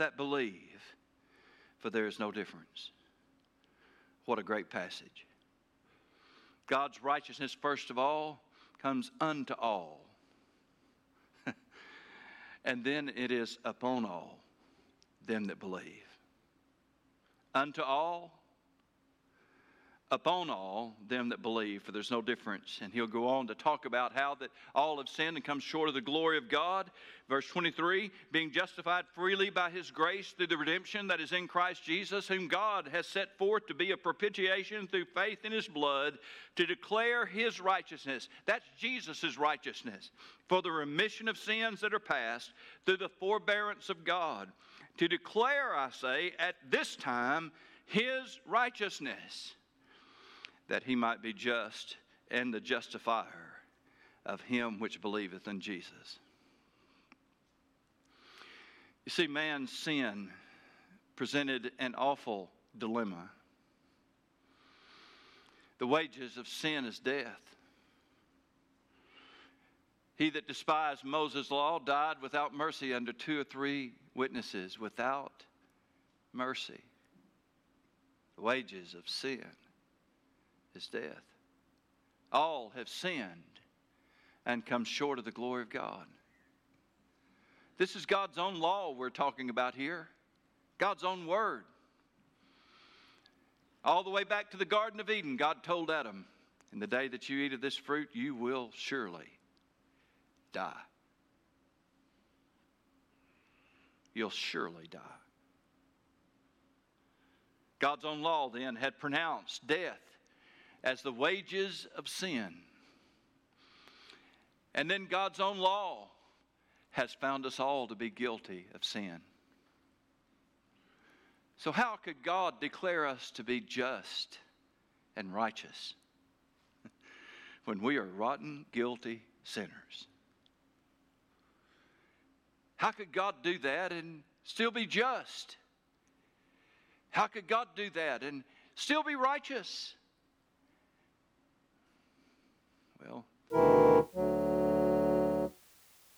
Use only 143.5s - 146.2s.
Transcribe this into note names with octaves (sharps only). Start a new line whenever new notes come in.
D2 B2 D#3 E3 E4 A#4
D2 F#3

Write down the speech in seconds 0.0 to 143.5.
that believe, for there is no difference. What a great passage. God's righteousness, first of all, comes unto all. And then it is upon all them that believe. Unto all, upon all them that believe, for there's no difference. And he'll go on to talk about how that all have sinned and come short of the glory of God. Verse 23 being justified freely by his grace through the redemption that is in Christ Jesus, whom God has set forth to be a propitiation through faith in his blood, to declare his righteousness. That's Jesus' righteousness, for the remission of sins that are past through the forbearance of God. To declare, I say, at this time, his righteousness that he might be just and the justifier of him which believeth in Jesus. You see, man's sin presented an awful dilemma. The wages of sin is death. He that despised Moses' law died without mercy under two or three witnesses, without mercy. The wages of sin is death. All have sinned and come short of the glory of God. This is God's own law we're talking about here, God's own word. All the way back to the Garden of Eden, God told Adam, In the day that you eat of this fruit, you will surely die. You'll surely die. God's own law then had pronounced death as the wages of sin. And then God's own law has found us all to be guilty of sin. So, how could God declare us to be just and righteous when we are rotten, guilty sinners? How could God do that and still be just? How could God do that and still be righteous? Well,